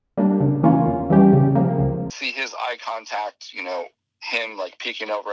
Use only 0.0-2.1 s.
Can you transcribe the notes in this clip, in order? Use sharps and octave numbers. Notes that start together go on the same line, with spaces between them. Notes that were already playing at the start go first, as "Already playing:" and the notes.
G3 A#3 D4
C#3
E3 A#3 C#4 F4
E2
E3 G3 C#4 G4
C#3
F3 A#3
C#2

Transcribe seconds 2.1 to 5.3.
see his eye contact, you know, him like peeking over